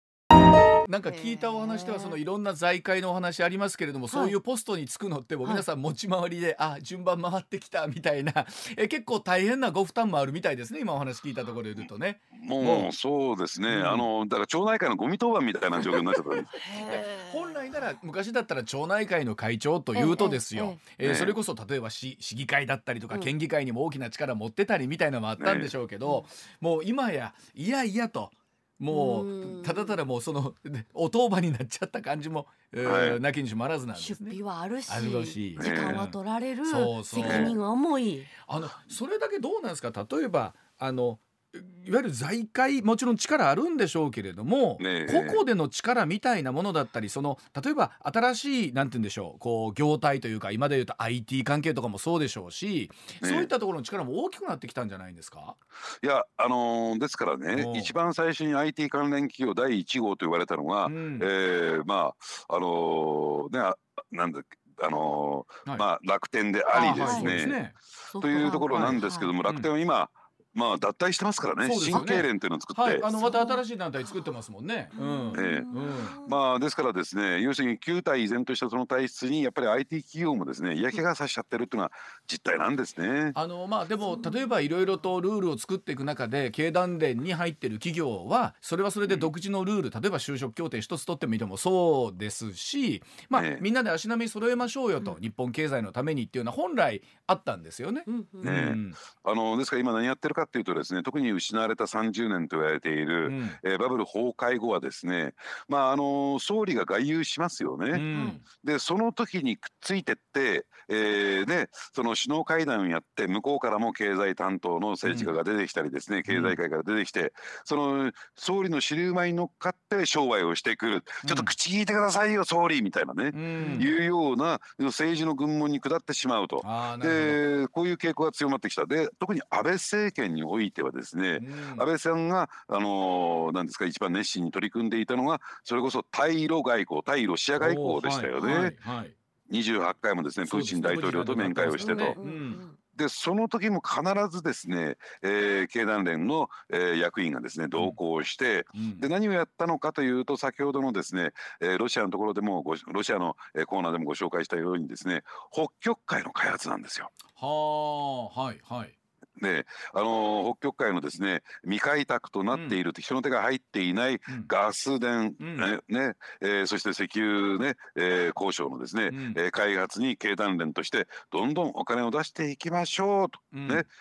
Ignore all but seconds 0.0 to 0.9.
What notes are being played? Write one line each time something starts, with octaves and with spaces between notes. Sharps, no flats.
A1 F2 D#4 A#5
A4 D#5